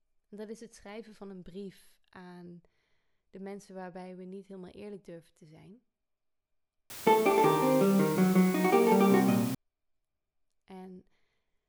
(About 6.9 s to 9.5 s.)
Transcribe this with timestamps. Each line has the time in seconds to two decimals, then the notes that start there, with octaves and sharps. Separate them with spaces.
7.07 A3 A4
7.26 D4 G4
7.38 A4
7.43 D#3 G4
7.62 C4
7.81 G3
7.99 D#3
8.18 F#3
8.35 F#3
8.54 D#4
8.64 F#4
8.72 A#3 G4
8.87 A4
8.91 G3
9.01 G4
9.10 C3 F#4
9.28 A#2 D#5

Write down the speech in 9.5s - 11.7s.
En